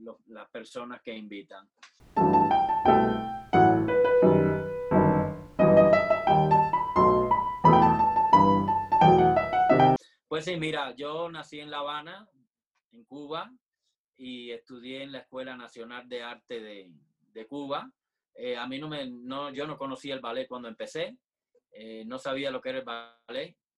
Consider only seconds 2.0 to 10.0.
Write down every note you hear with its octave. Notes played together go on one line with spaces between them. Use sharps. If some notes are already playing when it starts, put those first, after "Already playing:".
A1 G2 F#3 A3 A5
A5
G5
A5
C2 B2 A3 G5
A1 A2 F#3 A3 F#5
B4
B4
F#2 D#3 G3
G1 F#2 D#3
G1 F#2 E3 G3 D#5
D#5
E5
E5
D#2 D#3 G3 G5
A5
B5
B1 B2 F#3 A3 C6
B5
E2 B2 A3 B5
G5
A5
A5
A5
G1 G2 E3 B5
A5
A5
E2 B2 F#3 A3 G5
F#5
E5
F#5
C3 D#3 E5
G5